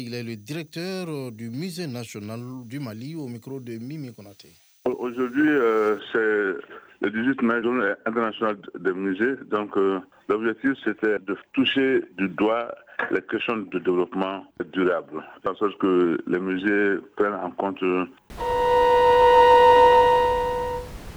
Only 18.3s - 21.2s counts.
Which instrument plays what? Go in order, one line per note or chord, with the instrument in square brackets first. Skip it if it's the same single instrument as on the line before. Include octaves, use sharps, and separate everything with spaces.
[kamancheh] B4 A#5